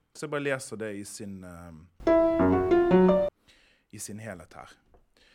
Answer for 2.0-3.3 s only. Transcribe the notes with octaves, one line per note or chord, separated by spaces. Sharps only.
E4
F#2
F#4
F4
F#3
D5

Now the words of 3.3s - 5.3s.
i sin helhet her.